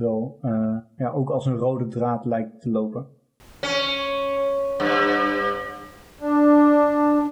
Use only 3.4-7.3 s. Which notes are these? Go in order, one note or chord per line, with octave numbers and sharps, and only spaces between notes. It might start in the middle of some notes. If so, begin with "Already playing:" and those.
C#4
G2
D4